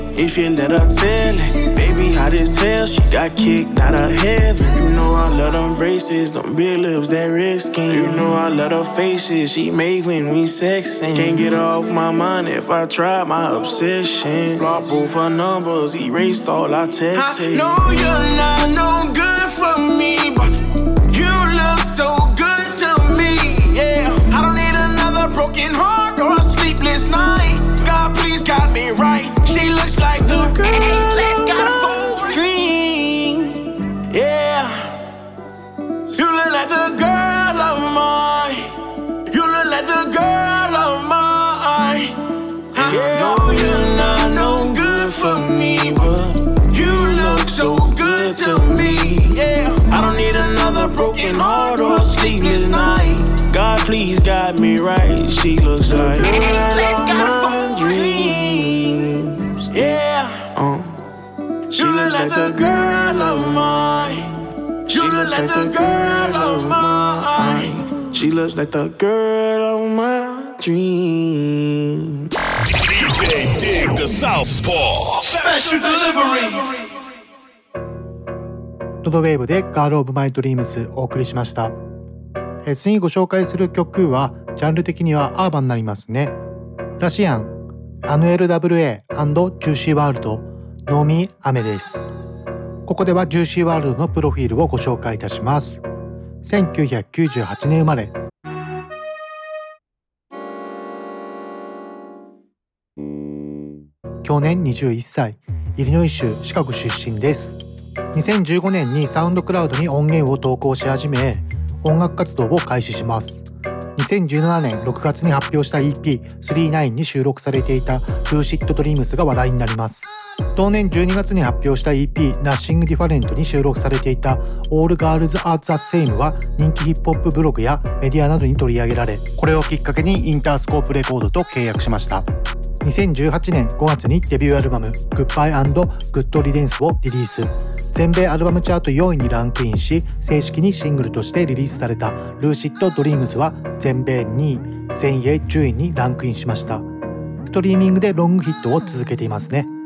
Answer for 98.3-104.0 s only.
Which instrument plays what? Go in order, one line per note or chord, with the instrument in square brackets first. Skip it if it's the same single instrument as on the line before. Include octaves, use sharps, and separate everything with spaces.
[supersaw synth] D#2 F#4 E7
D#5
[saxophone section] G3 A3 A#3 C#4 D4 F4
[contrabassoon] D2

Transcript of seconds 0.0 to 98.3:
if you let her tell it. Baby, hot as hell, she got kicked out of heaven. You know I love them braces, them big lips, that red skin. You know I love her faces, she make when we sexing. Can't get off my mind if I try my obsession. Block both her numbers, erased all our texts. I know you're not no good for me, but I don't need another broken heart or a sleepless night. God, please guide me right. She looks like Ace, let's girl got of my a dreams. Yeah, Uh, she you looks look like the girl of mine. You look like the girl of mine. She looks like the girl of my dreams. DJ Dig the Southpaw. Special delivery. Rod Wave で Girl of My Dreams お送りしました。え次にご紹介する曲はジャンル的にはアーバンになりますね。Rvssian、Anuel AA & Juice WRLD、No Me Ame です。ここでは Juice WRLD のプロフィールをご紹介いたします。1998年生まれ、